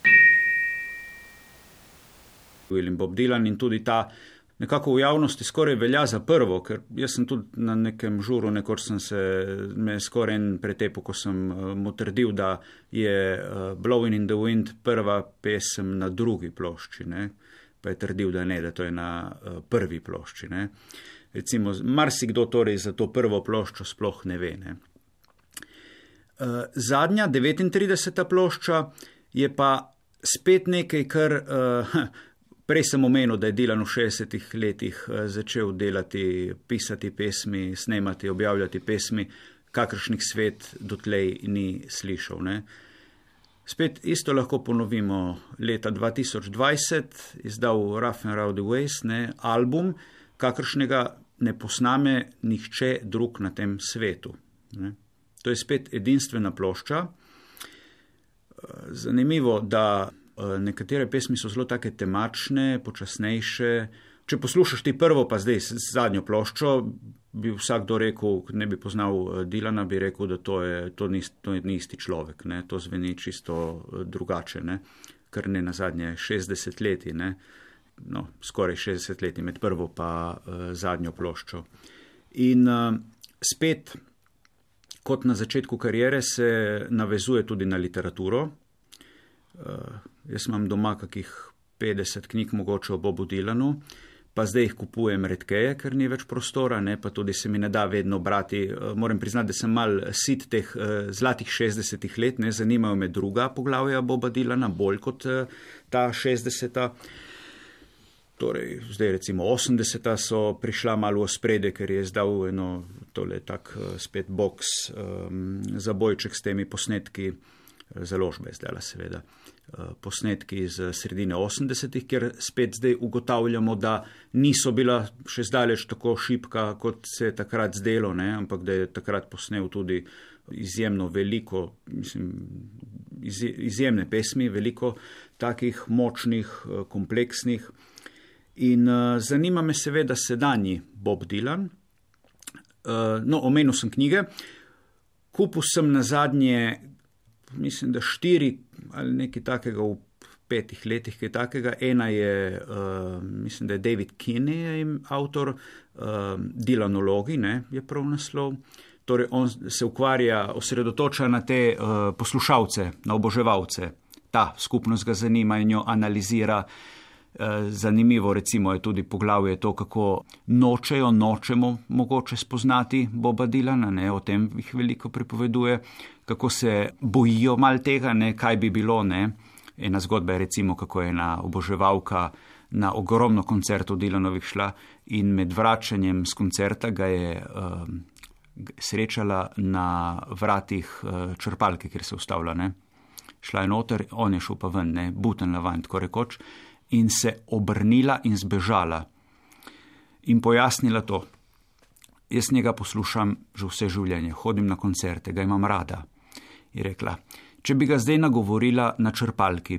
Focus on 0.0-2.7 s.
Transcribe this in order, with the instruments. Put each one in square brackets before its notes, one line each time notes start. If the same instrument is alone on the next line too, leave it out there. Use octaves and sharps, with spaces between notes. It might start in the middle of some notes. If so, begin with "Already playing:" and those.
[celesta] A#6 D7 E7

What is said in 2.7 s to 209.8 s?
Will in Bob Dylan in tudi ta nekako v javnosti skoraj velja za prvo, ker jaz sem tudi na nekem žuru, nekoč sem se me skoraj en pretepo, ko sem mu trdil, da je Blowing in the Wind prva pesem na drugi plošči, ne? pa je trdil, da ne, da to je na prvi plošči. Ne? Recimo, marsikdo torej za to prvo ploščo sploh ne ve. Ne? Zadnja, 39. plošča je pa spet nekaj, kar uh, prej sem omenil, da je Dilan v 60-ih letih uh, začel delati, pisati pesmi, snemati, objavljati pesmi, kakršnih svet dotlej ni slišal. Ne. Spet isto lahko ponovimo. Leta 2020 izdal Rough and Rowdy Ways, ne, album, kakršnega ne posname nihče drug na tem svetu. Ne. To je spet edinstvena plošča. Zanimivo, da eh, nekatere pesmi so zelo take temačne, počasnejše. Če poslušaš ti prvo, pa zdaj zadnjo ploščo, bi vsakdo rekel, ne bi poznal eh, Dilana, bi rekel, da to je, to ni, to ni isti človek, ne? to zveni čisto eh, drugače, ne? kar ne na zadnje 60 leti, ne? no, skoraj 60 leti med prvo pa uh, zadnjo ploščo. In uh, spet kot na začetku karijere, se navezuje tudi na literaturo. Uh, jaz imam doma kakih 50 knjig, mogoče o Bobu Dilanu, pa zdaj jih kupujem redkeje, ker ni več prostora, ne, pa tudi se mi ne da vedno brati. Uh, moram priznati, da sem mal sit teh uh, zlatih 60 let, ne zanimajo me druga poglavja Boba Dilana, bolj kot ta 60. Torej, zdaj recimo 80. so prišla malo v sprede, ker je zdal eno tole tak eh, spet box um, za bojček s temi posnetki, eh, založbe zdaj seveda, posnetki iz sredine 80. ker spet zdaj ugotavljamo, da niso bila še zdaleč tako šipka, kot se je takrat zdelo, ne? ampak da je takrat posnel tudi izjemno veliko, mislim, izjemne pesmi, veliko takih močnih, kompleksnih. In uh, zanima me seveda sedanji Bob Dylan. Uh, no, omenil sem knjige. Kupil sem na zadnje, mislim, da štiri ali nekaj takega v petih letih, kaj takega. Ena je, uh, mislim, da je David Kinney, avtor uh, Dylanologi, ne, je prav naslov. Torej, on se ukvarja, osredotoča na te uh, poslušalce, na oboževalce. Ta skupnost ga zanima in jo analizira. Eh, zanimivo recimo je tudi poglavje to, kako nočejo, nočemo mogoče spoznati Boba Dilana, ne, o tem jih veliko pripoveduje, kako se bojijo mal tega, ne, kaj bi bilo, ne. Ena zgodba je recimo, kako je ena oboževalka na ogromno koncertov Dilanovih šla in med vračanjem z koncerta ga je uh, srečala na vratih uh, črpalke, kjer se ustavlja, ne. Šla je noter, on je šel pa ven, ne, buten lavan, tako rekoč in se obrnila in zbežala in pojasnila to. Jaz njega poslušam že vse življenje, hodim na koncerte, ga imam rada. Je rekla, če bi ga zdaj nagovorila na črpalki